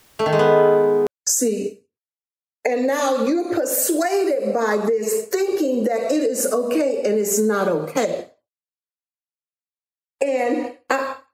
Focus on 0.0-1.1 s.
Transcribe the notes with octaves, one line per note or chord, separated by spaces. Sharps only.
A3
D#3
G#3
B3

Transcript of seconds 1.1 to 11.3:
See, and now you're persuaded by this, thinking that it is okay and it's not okay. And I,